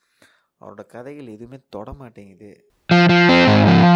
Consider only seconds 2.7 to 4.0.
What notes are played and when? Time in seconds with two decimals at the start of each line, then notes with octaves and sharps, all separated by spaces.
2.91 F3
3.09 F3
3.29 C4
3.47 G#2
3.67 F3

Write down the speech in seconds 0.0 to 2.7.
அவரோட கதைகள் எதுவுமே தொட மாட்டேங்குது.